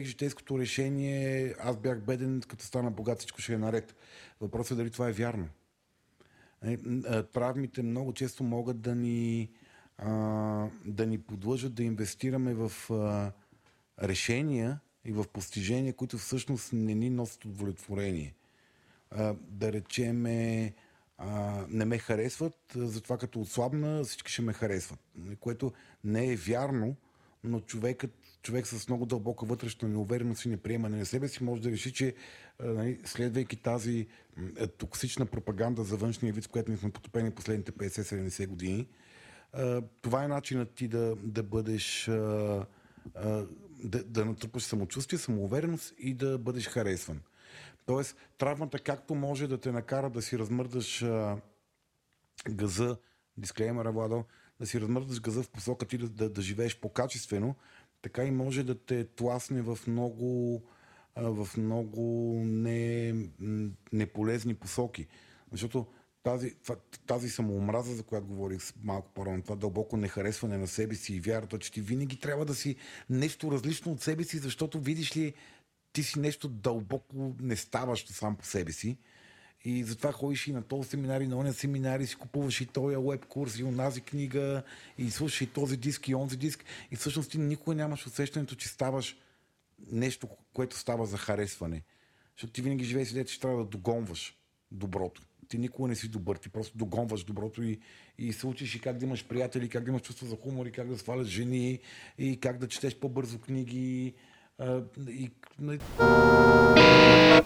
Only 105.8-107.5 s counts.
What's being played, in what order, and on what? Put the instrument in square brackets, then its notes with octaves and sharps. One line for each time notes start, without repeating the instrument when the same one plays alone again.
[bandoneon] D#2 B2 A#4
[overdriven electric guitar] D#4 B4
[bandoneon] A#4 E5 C#6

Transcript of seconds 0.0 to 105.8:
житейското решение аз бях беден, като стана богат, всичко ще е наред. Въпросът е дали това е вярно. Е, Травмите много често могат да ни, а, да ни подлъжат да инвестираме в а, решения и в постижения, които всъщност не ни носят удовлетворение. А, да речеме а, не ме харесват, затова като отслабна всички ще ме харесват. Което не е вярно, но човекът, човек с много дълбока вътрешна неувереност и неприемане на себе си може да реши, че нали, следвайки тази м, токсична пропаганда за външния вид, с която ние сме потопени последните 50-70 години, това е начинът ти да, да бъдеш да, да натрупаш самочувствие, самоувереност и да бъдеш харесван. Тоест, травмата както може да те накара да си размърдаш а, газа, дисклеймера, Владо, да си размърдаш газа в посока ти да, да, да живееш по-качествено, така и може да те тласне в много, а, в много не, неполезни посоки. Защото тази, тази самоомраза, за която говорих малко по-рано, това дълбоко нехаресване на себе си и вярата, че ти винаги трябва да си нещо различно от себе си, защото видиш ли, ти си нещо дълбоко не ставащо сам по себе си. И затова ходиш и на този семинар, и на оня семинар, и си купуваш и този веб курс, и онази книга, и слушаш и този диск, и онзи диск. И всъщност ти никога нямаш усещането, че ставаш нещо, което става за харесване. Защото ти винаги живееш идеята, че трябва да догонваш доброто. Ти никога не си добър, ти просто догонваш доброто и, и се учиш и как да имаш приятели, как да имаш чувство за хумор, и как да сваляш жени, и как да четеш по-бързо книги, и, и,